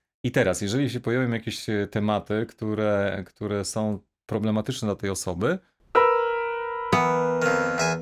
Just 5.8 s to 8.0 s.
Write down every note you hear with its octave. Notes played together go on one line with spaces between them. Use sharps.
A#4 B4 E6
E3 B3
F2 D#3
E2 E5 G#5